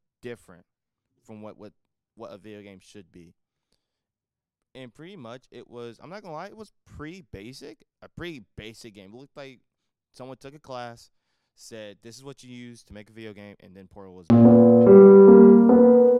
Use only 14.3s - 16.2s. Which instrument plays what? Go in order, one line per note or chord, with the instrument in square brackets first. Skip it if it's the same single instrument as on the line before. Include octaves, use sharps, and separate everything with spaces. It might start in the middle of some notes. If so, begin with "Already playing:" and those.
Already playing: [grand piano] A#2
B3
G3
A#3
B3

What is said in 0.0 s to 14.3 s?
different from what what what a video game should be. And pretty much it was I'm not gonna lie, it was pretty basic. A pretty basic game. It looked like someone took a class, said this is what you use to make a video game, and then Portal was